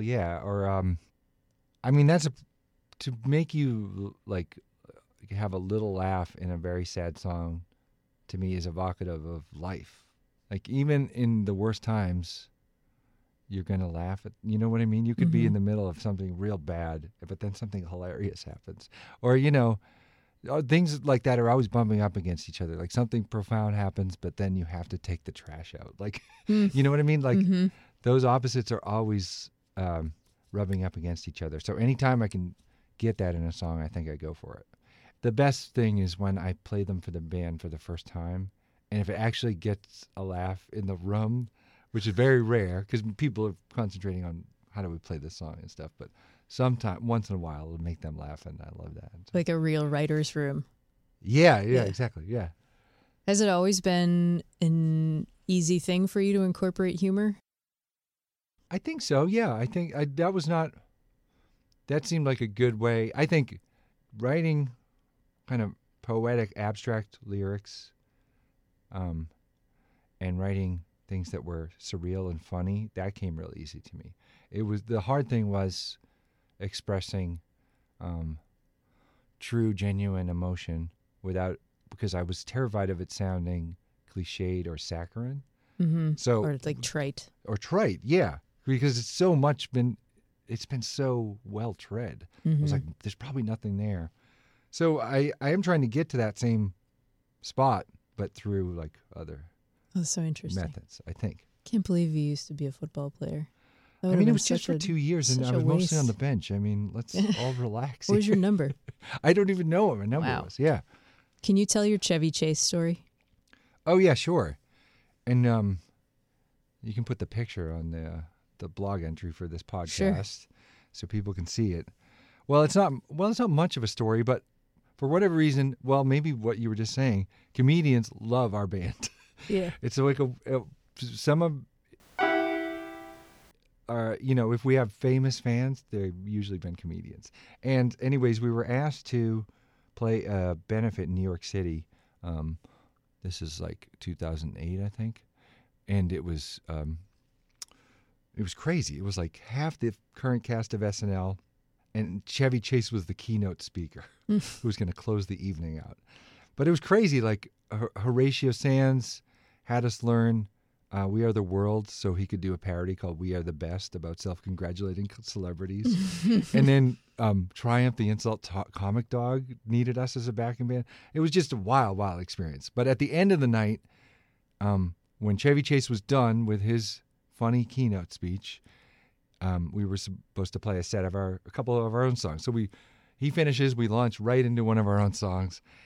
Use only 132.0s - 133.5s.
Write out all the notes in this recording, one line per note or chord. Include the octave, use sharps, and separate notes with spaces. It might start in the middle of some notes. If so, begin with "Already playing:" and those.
E4 G4 F#5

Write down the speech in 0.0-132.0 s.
Yeah, or um, I mean that's a, to make you like have a little laugh in a very sad song. To me, is evocative of life. Like even in the worst times, you're gonna laugh at. You know what I mean? You could be in the middle of something real bad, but then something hilarious happens, or you know. uh, Things like that are always bumping up against each other. Like something profound happens, but then you have to take the trash out. Like, you know what I mean? Like those opposites are always um, rubbing up against each other. So anytime I can get that in a song, I think I go for it. The best thing is when I play them for the band for the first time, and if it actually gets a laugh in the room, which is very rare because people are concentrating on how do we play this song and stuff. But sometimes once in a while, it'll make them laugh, and I love that. So- Like a real writer's room. yeah, yeah, Yeah. exactly, yeah. Has it always been an easy thing for you to incorporate humor? I think so. Yeah, I think I, that was not. That seemed like a good way. I think writing kind of poetic, abstract lyrics, um, and writing things that were surreal and funny that came real easy to me. It was the hard thing was expressing um, true, genuine emotion without because I was terrified of it sounding cliched or saccharine. Mm-hmm. So Or like trite? or trite, yeah, because it's so much been, it's been so well tread. I Mm-hmm. was like, there's probably nothing there. So I, I am trying to get to that same spot, but through like other Oh, so interesting. methods. I think. Can't believe you used to be a football player. I mean, it was just for a- two years, and I was mostly on the bench. I mean, let's all relax. What was your number? I don't even know what my number Wow. was. Yeah. Can you tell your Chevy Chase story? Oh yeah, sure. And um, you can put the picture on the uh, the blog entry for this podcast, so people can see it. Well, it's not well, it's not much of a story, but for whatever reason, well, maybe what you were just saying, comedians love our band. Yeah. it's like a, a some of